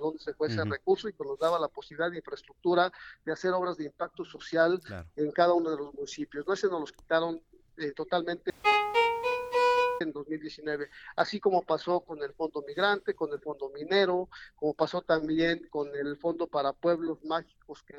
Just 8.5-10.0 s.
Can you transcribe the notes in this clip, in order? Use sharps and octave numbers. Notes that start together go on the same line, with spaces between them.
G#4
A#4
B4
B4